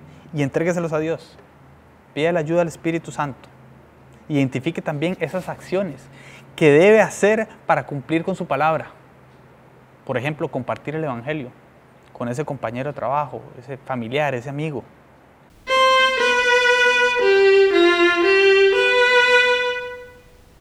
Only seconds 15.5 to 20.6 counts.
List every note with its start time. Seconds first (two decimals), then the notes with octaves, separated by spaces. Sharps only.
15.68 C5
16.20 B4
17.22 G4
17.73 F4
18.24 G4
18.75 B4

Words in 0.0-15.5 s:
y entrégueselos a Dios. Pida la ayuda del Espíritu Santo identifique también esas acciones que debe hacer para cumplir con su palabra. Por ejemplo, compartir el Evangelio con ese compañero de trabajo, ese familiar, ese amigo.